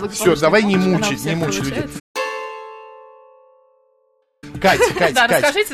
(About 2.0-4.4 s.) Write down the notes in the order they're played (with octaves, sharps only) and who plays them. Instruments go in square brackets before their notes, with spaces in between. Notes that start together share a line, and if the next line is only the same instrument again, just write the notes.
[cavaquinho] A4 C5 C#5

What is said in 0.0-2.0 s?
благополучная Все, давай не мучить, не мучить людей.